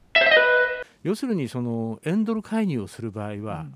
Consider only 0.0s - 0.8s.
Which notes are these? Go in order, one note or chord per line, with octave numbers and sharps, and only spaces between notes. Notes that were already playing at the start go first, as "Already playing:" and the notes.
E5
C5
E5
D#5
B4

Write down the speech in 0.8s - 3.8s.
要するにその円ドル介入をする場合はうん。